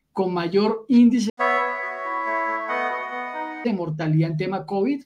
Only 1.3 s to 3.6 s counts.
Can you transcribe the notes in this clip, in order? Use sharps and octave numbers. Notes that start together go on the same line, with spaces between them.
B3 C#5 E5
B3
F#4
E4
A3
A3
B3 D#5 F#5
F#4
B3
D#4